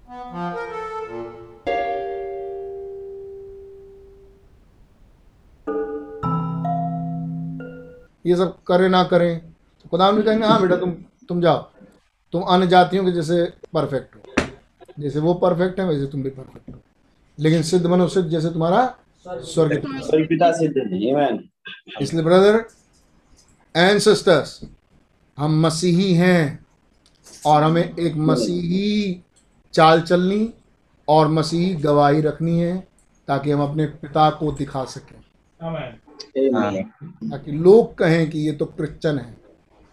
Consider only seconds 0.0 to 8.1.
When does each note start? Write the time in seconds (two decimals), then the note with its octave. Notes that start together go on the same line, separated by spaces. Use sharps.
0.08 B3
0.31 F3
0.54 A#4
0.70 A4
1.05 A#2
1.67 G4 A#4 C#5 F5
5.67 D4 A4 C5
6.23 C3 E3 C4 G#5 B5 E6
6.65 F5
7.60 B4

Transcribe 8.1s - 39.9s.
ये सब करें ना करें। तो खुदा ने कहेंगे हाँ बेटा तुम तुम जाओ। तुम अन्य जातियों के जैसे परफेक्ट हो। जैसे वो परफेक्ट है वैसे तुम भी परफेक्ट हो। लेकिन सिद्ध मनो सिद्ध जैसे तुम्हारा स्वर्ग पिता सिद्ध है. इसलिए ब्रदर एंड सिस्टर्स हम मसीही हैं। और हमें एक मसीही चाल चलनी और मसीही गवाही रखनी है ताकि हम अपने पिता को दिखा सकें। ताकि लोग कहें कि ये तो क्रिश्चियन है।